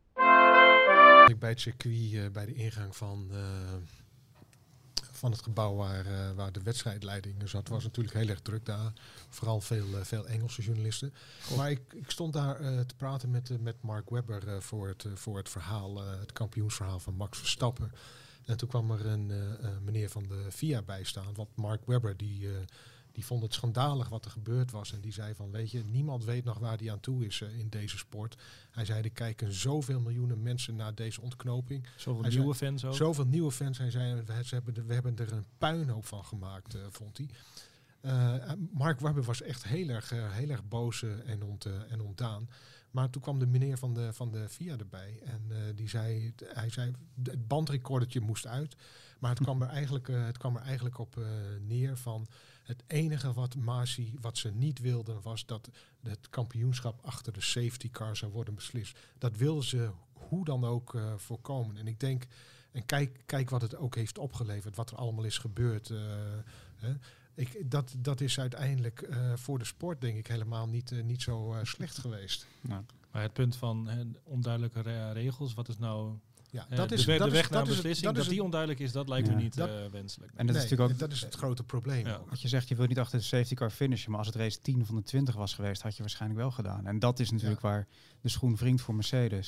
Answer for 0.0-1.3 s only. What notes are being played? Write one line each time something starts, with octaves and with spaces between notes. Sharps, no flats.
A3 C4 F4 C5
C5
G3 C4 E4 D5